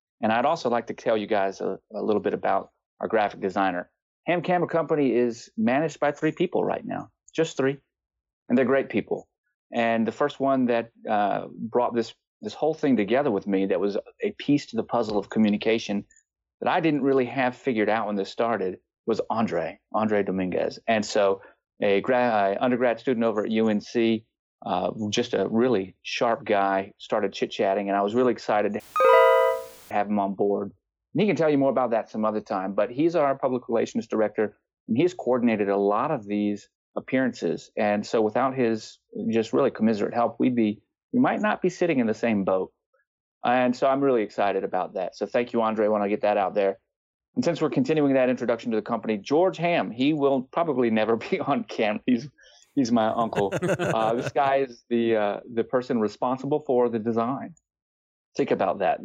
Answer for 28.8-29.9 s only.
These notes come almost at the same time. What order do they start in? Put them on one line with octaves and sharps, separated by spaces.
D#6 C5 A#4 B5 E5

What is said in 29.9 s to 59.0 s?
have him on board. And he can tell you more about that some other time. But he's our public relations director, and he's coordinated a lot of these appearances. And so without his just really commiserate help, we'd be, we might not be sitting in the same boat. And so I'm really excited about that. So thank you, Andre, when I get that out there. And since we're continuing that introduction to the company, George Hamm, he will probably never be on camera. He's, he's my uncle. uh, this guy is the, uh, the person responsible for the design. Think about that.